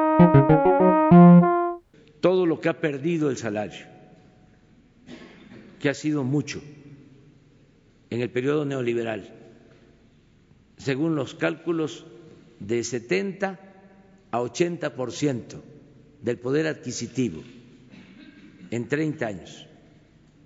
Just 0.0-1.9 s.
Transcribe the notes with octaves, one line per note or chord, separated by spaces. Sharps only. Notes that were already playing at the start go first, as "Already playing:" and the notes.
Already playing: D#4
F3
C#3
D#3 C#4
F#3
F#3 D#4
F3 F4
F4